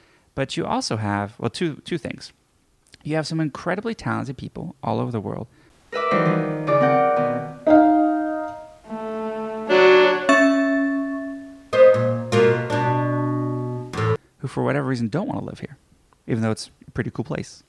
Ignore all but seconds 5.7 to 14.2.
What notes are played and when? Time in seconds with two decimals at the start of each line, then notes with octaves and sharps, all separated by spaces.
5.92 A#4 B4 E5 D6
6.11 E3 F3 G3 D#4 F#4 C5
6.25 D#3 F3
6.67 C#3 F4 D5 D6
6.80 C4 A#4 F#5 G6
7.16 B2 D#3
7.67 D#4 D#5 F5
8.86 A3
9.70 F#3 D4 F#4 C#5
10.29 C#4 E5 C#6 A6
11.73 B3 C5 D#5
11.94 A#2
12.32 B2 A#3 F4
12.70 B2 D4
13.93 E2 A2